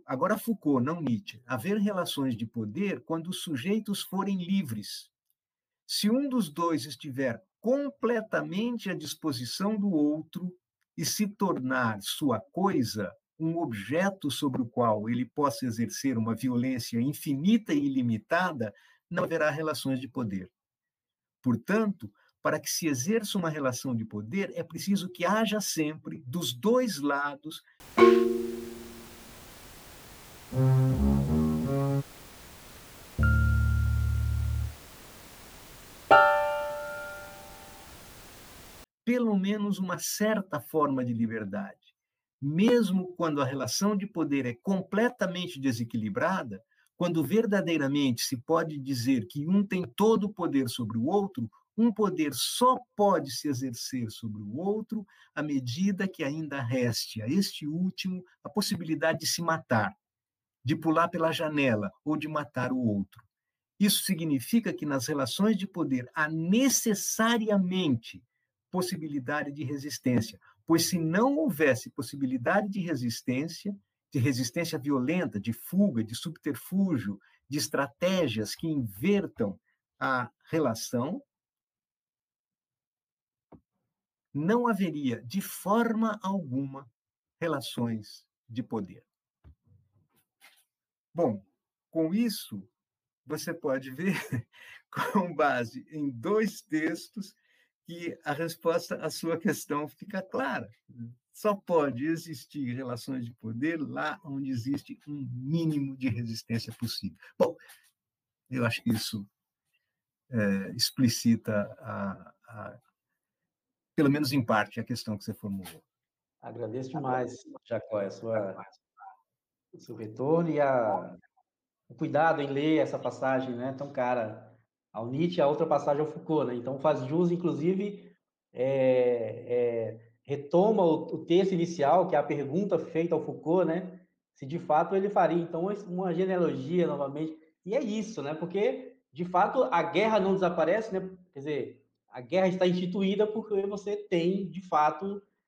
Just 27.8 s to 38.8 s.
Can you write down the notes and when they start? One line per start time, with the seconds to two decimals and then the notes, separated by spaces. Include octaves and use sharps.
27.97 A#3 F4 F#4 A#4
30.56 C3
30.97 C#2
31.28 D#2
31.63 C#3
33.19 D2 A2 F6
36.11 D5 G5 A5 E6 F6